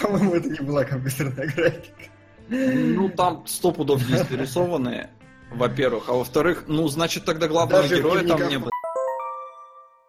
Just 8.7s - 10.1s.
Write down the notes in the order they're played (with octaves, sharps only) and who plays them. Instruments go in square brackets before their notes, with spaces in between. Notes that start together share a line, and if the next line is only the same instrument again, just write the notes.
[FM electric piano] B5
E5
C5
A#5
D6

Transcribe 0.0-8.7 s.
По-моему, это не была компьютерная графика. Ну, там сто пудов есть нарисованные, во-первых. А во-вторых, ну, значит, тогда главного Даже героя там не было.